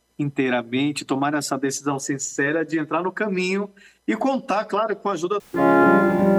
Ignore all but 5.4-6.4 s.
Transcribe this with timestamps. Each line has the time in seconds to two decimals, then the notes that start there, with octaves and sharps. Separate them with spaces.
5.54 C#3 F3 G#3 C#4 F4
5.82 F3
5.86 G3
6.09 F3
6.19 G3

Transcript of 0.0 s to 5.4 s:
inteiramente, tomar essa decisão sincera de entrar no caminho e contar, claro, com a ajuda